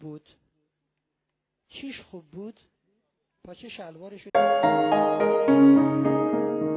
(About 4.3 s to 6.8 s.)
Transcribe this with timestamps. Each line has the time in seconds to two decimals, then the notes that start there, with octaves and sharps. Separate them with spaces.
4.35 G#3 C#5 F5
4.63 D#3 F5 A#5
4.91 G#3 D#5 G#5
5.20 G#3 A#4 D#5
5.48 C#3 C#4
5.76 C#3 D#4
6.05 A#3 D#4 G#4
6.33 A#3
6.61 D#3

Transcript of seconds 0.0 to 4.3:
بود. چیش خوب بود؟ پاچه شلوارشو